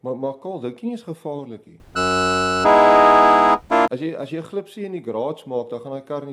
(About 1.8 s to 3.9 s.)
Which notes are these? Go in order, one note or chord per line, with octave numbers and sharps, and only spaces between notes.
F#2 E6 F#6
G#3 B3 D#4 E4 G#4
A#3 D4 E4 F4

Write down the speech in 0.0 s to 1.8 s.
Maar maar Kol, dink nie is gevaarlik nie.